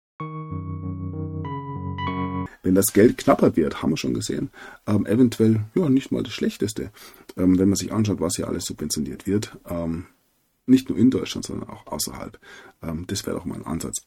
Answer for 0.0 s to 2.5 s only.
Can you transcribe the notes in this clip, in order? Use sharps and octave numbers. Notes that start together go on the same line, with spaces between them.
D#3 C#6
F#2
F#2
D#3
C#3 B5
F#2
B5
F#2 C#6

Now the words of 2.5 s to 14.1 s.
wenn das Geld knapper wird, haben wir schon gesehen. Ähm, eventuell, ja, nicht mal das Schlechteste, ähm, wenn man sich anschaut, was hier alles subventioniert wird. Ähm, nicht nur in Deutschland, sondern auch außerhalb. Ähm, das wäre doch mal ein Ansatz.